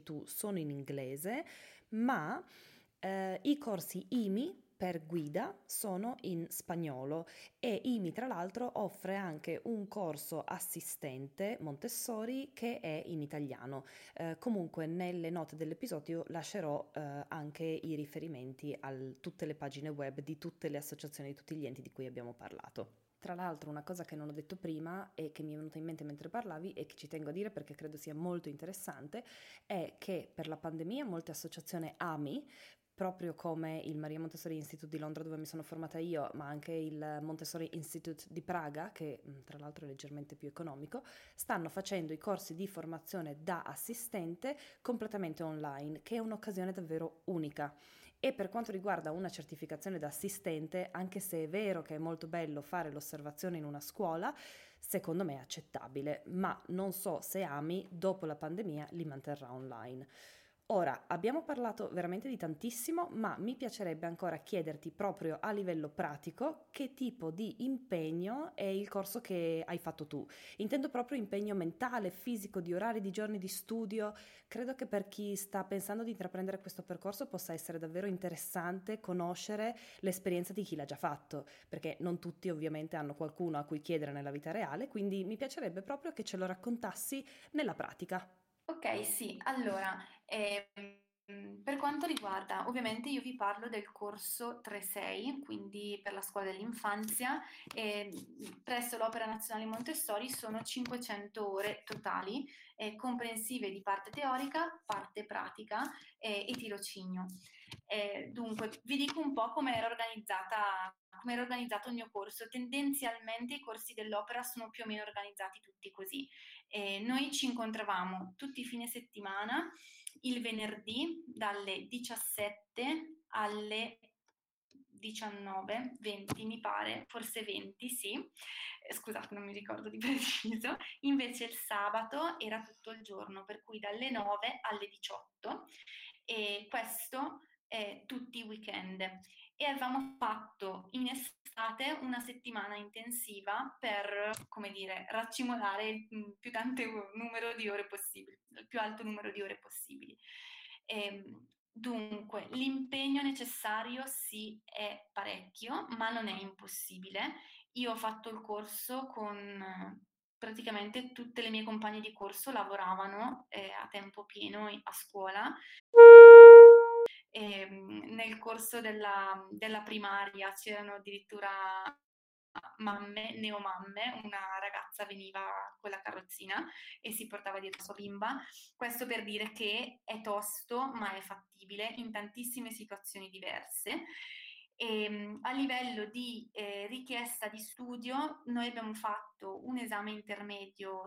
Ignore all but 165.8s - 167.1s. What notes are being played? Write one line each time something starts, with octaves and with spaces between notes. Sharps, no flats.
A#4